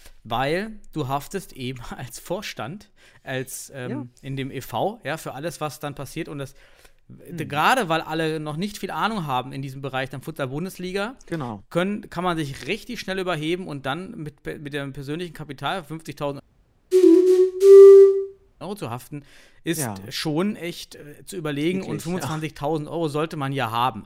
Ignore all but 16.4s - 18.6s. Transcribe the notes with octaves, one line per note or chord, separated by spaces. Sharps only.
F#4
E4
F#4
F#4
G4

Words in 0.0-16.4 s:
weil du haftest eben als Vorstand, als ähm, in dem e.V., ja, für alles, was dann passiert und das gerade weil alle noch nicht viel Ahnung haben in diesem Bereich der Futsal-Bundesliga, Genau. können, kann man sich richtig schnell überheben und dann mit, mit dem persönlichen Kapital 50.000